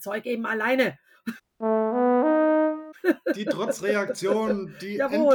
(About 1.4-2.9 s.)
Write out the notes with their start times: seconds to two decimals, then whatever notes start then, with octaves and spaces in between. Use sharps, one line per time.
1.62 A3
1.93 B3
2.23 D#4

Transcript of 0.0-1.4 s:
Zeug eben alleine.